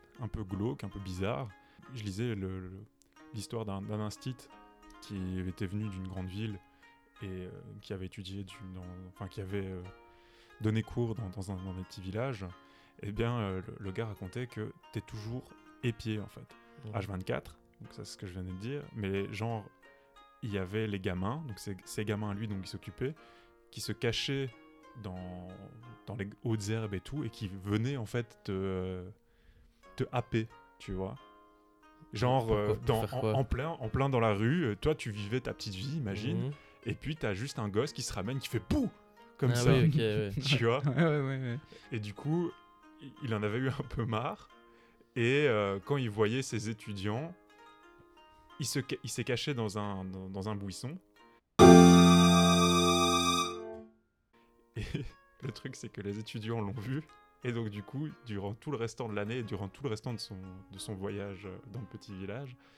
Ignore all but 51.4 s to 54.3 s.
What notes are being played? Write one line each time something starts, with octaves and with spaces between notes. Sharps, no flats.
F2 A3 F4 G4 D6 D#6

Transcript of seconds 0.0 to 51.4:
un peu glauque, un peu bizarre, je lisais le- le- l'histoire d'un d'un instit qui était venu d'une grande ville et euh, qui avait étudié, du- dans- enfin qui avait euh, donné cours dans, dans un, dans un petit village. Eh bien, euh, le, le gars racontait que t'es toujours épié en fait. H24, donc ça c'est ce que je venais de dire, mais genre, il y avait les gamins, donc ces, ces gamins, lui, donc qui s'occupaient, qui se cachaient dans, dans les hautes herbes et tout, et qui venaient en fait te, te happer, tu vois. Genre, Pourquoi- dans, en, plein, en plein dans la rue, toi tu vivais ta petite vie, imagine, Mmh. Et puis t'as juste un gosse qui se ramène, qui fait POU Comme Ah ça, oui, ok, ouais. tu vois. ouais, ouais, ouais, ouais. Et du coup, il en avait eu un peu marre. Et euh, quand il voyait ses étudiants, il se ca- il s'est caché dans un, dans, dans un buisson.